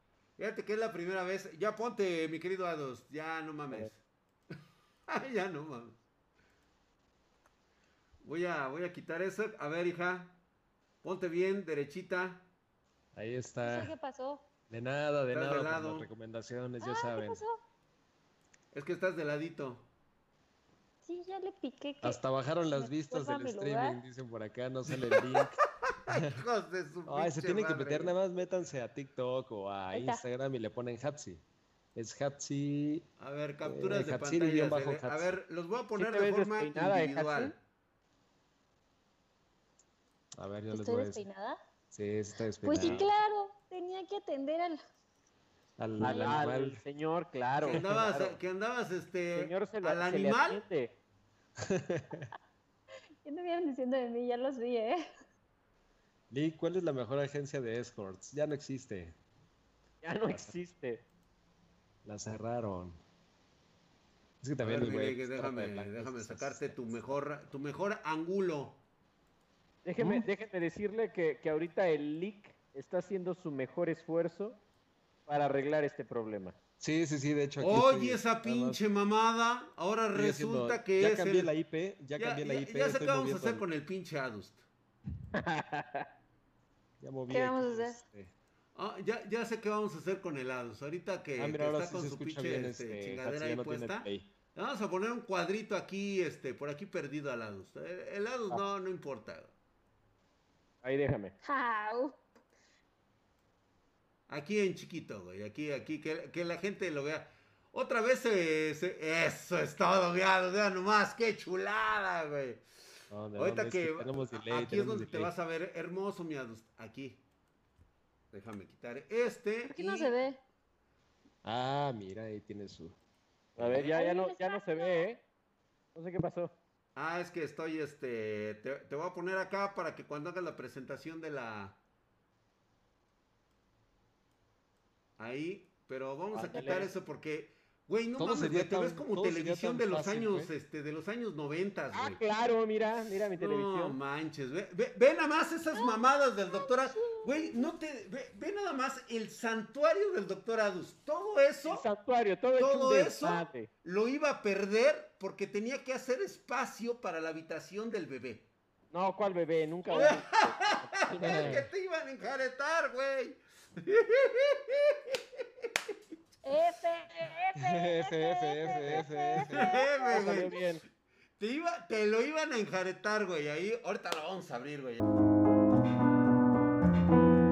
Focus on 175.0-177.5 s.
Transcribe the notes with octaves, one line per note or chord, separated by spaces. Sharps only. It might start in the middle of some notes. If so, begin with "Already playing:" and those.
Already playing: G#2 G#3 C4 E4 G#4
G#2
G#3 C4 E4 G#4
B2
B3 D4
B2
B3 D4
F2
E3 B3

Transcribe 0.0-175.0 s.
Fíjate que es la primera vez. Ya ponte, mi querido Ados, ya no mames. ya no mames. Voy a, voy a quitar eso. A ver, hija. Ponte bien, derechita. Ahí está. ¿Qué pasó? De nada, de nada. De lado. Las recomendaciones, ya saben. ¿qué pasó? Es que estás de ladito. Sí, ya le piqué. Hasta bajaron las vistas del streaming, dicen por acá, no sale el link. Hijos de su Ay, se tienen que meter, nada más métanse a TikTok o a Instagram y le ponen Hatsi. Es Hatsi. A ver, capturas eh, de pantalla. A ver, los voy a poner de forma individual. a ver, yo les voy a decir. despeinada? Sí, está despeinada. Pues sí, claro. Tenía que atender al. Al, al, al señor, claro. Que andabas, claro. Que andabas este, señor se lo, al animal. ¿Qué me vienen diciendo de mí? Ya los vi, ¿eh? Lee, ¿cuál es la mejor agencia de escorts? Ya no existe. Ya no existe. La cerraron. Es que también déjame, déjame sacarte tu mejor, tu mejor ángulo. Déjeme, déjeme decirle que, que ahorita el leak está haciendo su mejor esfuerzo para arreglar este problema. Sí, sí, sí, de hecho. Oye, esa pinche mamada, ahora resulta que ya Cambié la IP, ya, cambié la IP. Ya, sé qué vamos a hacer con el pinche Adust. ya moví ¿Qué vamos a hacer? Este. Ah, ya, ya sé qué vamos a hacer con el Adust. Ahorita que, ah, está con su pinche este, este, chingadera ahí puesta. Vamos a poner un cuadrito aquí, este, por aquí perdido al Adust. El, Adust ah. no, no importa. Ahí déjame. Aquí en chiquito, güey. Aquí, aquí, que, la gente lo vea. Otra vez Eso es todo, vean, vean nomás, qué chulada, güey. Ahorita que, aquí es donde te vas a ver hermoso, mi Aquí. Déjame quitar este. Aquí no se ve. Ah, mira, ahí tiene su. A ver, ya, ya, no, ya no se ve, ¿eh? No sé qué pasó. Ah, es que estoy, este, te, te voy a poner acá para que cuando hagas la presentación de la, ahí, pero vamos a quitar eso porque, güey, no mames, te ves como televisión de los años, este, de los años noventas, Ah, claro, mira, mira mi televisión. No manches, ve, ve, nada más esas mamadas del doctor Adus, güey, no te, ve, nada más el santuario del doctor Adus, todo eso. El santuario, todo, todo eso lo iba a perder porque tenía que hacer espacio para la habitación del bebé. No, ¿cuál bebé? Nunca. el que te iban a enjaretar, güey. F, F, F, F, F, Te, iba, te lo iban a enjaretar, güey. Ahí, ahorita lo vamos a abrir, güey.